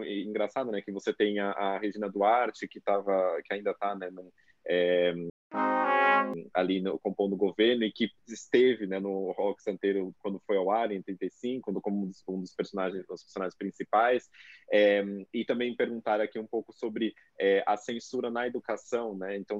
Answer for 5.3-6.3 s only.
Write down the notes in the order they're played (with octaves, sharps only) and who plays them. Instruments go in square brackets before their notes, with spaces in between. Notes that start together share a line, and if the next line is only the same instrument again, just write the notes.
[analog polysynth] G#3 C4 F#4 C5 [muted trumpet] D#4
[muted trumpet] C#4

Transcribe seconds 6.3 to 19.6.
ali no, compondo o governo e que esteve né, no Rock Santeiro quando foi ao ar em 85, como um dos, um dos personagens, dos personagens principais, é, e também perguntar aqui um pouco sobre é, a censura na educação, né? Então,